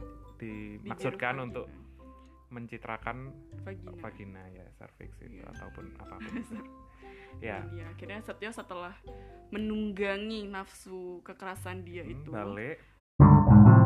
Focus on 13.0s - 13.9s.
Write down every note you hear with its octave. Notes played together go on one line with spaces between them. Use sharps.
C#2 G2 D3
B1 G#2
A2 C3 E3 F3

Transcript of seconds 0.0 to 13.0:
dimaksudkan Dijeruk untuk mencitrakan vagina. vagina ya cervix itu Iya. ataupun apa pun ya ya akhirnya Setio setelah menunggangi nafsu kekerasan dia Hmm, itu balik